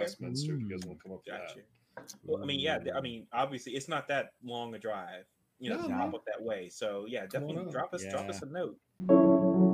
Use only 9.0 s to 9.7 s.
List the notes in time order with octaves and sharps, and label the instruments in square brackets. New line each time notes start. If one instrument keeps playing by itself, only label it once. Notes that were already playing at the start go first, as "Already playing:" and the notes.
Already playing: [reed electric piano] F#3
C#4 E4 A4 C#5
F#3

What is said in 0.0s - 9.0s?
Westminster. If you guys Mm. want to come up for Gotcha. that. Well, I mean, yeah. I mean, obviously, it's not that long a drive. You know, No, to up that way. So yeah, definitely drop us drop us a note.